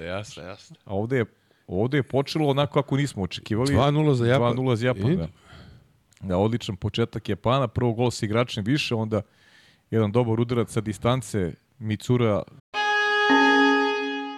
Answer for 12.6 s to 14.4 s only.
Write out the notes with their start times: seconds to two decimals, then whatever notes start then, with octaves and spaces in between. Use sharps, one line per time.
12.74 G#4
13.30 C#4